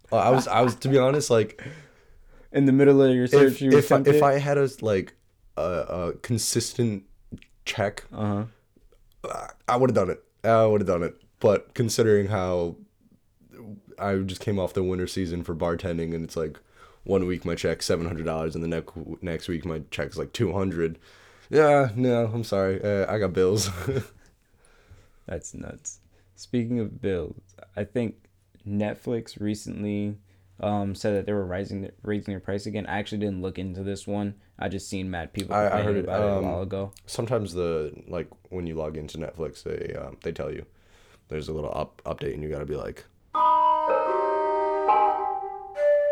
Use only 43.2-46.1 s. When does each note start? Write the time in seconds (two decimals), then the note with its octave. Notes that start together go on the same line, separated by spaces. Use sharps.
43.35 D#4 B5 D#6
43.88 A#4 C5 C#5
44.06 F#4 G4 D6
44.88 A#4 G#5 C6
45.07 G5
45.75 D5